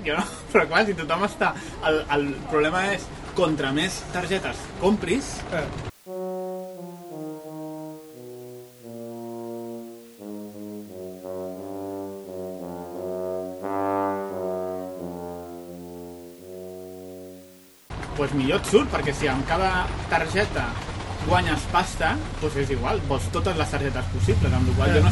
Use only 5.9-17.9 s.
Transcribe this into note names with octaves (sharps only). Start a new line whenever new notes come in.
F#3
F3
D#3
D#3
B2
A#2
G#2
G#2
F#2
F#2
G2
F#2
F2
F#2
G2
F#2
F2
F2
F#2